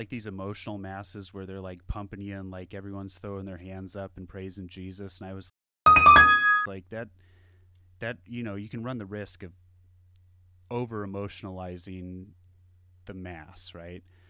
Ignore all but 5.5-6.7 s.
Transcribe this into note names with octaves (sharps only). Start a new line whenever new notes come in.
D#6
D#7
D6
G#6